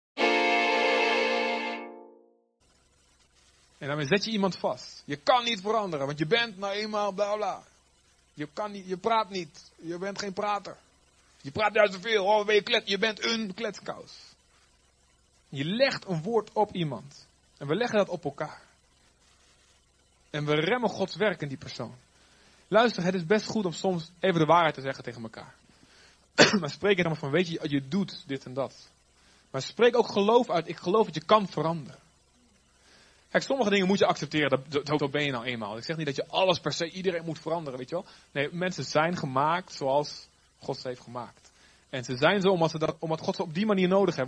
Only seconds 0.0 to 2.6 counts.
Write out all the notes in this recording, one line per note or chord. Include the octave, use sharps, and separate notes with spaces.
A#3 D4 F4 G#4 A4 C5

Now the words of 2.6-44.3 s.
En daarmee zet je iemand vast. Je kan niet veranderen, want je bent nou eenmaal bla bla. Je, kan niet, je praat niet. Je bent geen prater. Je praat juist te veel. Oh, ben je, klet, je bent een kletskous. Je legt een woord op iemand. En we leggen dat op elkaar. En we remmen Gods werk in die persoon. Luister, het is best goed om soms even de waarheid te zeggen tegen elkaar. maar spreek er dan van, weet je, je doet dit en dat. Maar spreek ook geloof uit. Ik geloof dat je kan veranderen. Kijk, sommige dingen moet je accepteren. Dat, dat, ben je nou eenmaal. Ik zeg niet dat je alles per se, iedereen moet veranderen, weet je wel. Nee, mensen zijn gemaakt zoals God ze heeft gemaakt. En ze zijn zo omdat, ze dat, omdat God ze op die manier nodig heeft.